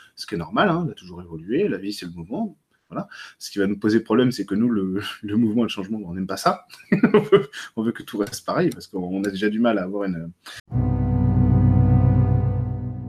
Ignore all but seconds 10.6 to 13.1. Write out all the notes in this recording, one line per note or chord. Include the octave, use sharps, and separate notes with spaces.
B1 G2 C3 B3